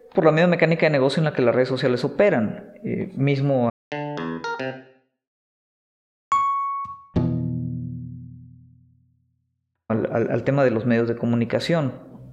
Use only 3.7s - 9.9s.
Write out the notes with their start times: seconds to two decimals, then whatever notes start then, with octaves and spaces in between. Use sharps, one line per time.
3.92 D3
4.17 E2
4.44 A#4
4.59 C3
6.32 C#6
7.16 F2 B2 E3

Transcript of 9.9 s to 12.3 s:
al, tema de los medios de comunicación.